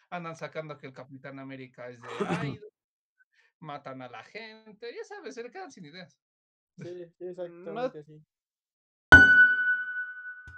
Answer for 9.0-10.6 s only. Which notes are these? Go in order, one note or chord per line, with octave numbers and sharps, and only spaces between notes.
F#6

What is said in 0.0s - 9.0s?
andan sacando que el Capitán América es de matan a la gente, ya sabes, se le quedan sin ideas. Sí, exactamente más, así.